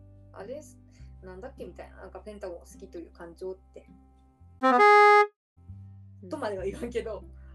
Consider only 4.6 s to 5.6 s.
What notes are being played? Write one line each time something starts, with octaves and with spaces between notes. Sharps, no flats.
C4
B3
G#4